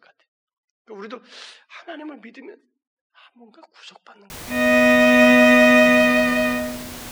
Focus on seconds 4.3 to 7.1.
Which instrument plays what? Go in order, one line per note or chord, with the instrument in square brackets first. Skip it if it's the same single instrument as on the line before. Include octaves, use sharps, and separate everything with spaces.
[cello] B3 D#5